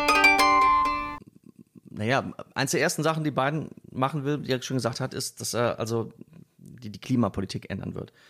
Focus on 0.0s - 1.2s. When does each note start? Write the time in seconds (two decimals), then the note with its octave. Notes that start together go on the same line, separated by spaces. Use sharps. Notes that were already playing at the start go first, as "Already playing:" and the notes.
Already playing: D4
0.08 D#6
0.15 G4
0.24 D6
0.38 D4 C6
0.61 D4
0.85 D4